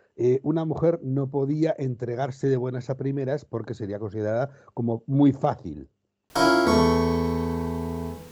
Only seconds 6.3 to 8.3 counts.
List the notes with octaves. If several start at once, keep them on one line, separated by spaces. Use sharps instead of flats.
C#4 E4 F4 A#4
E2 A3 C#6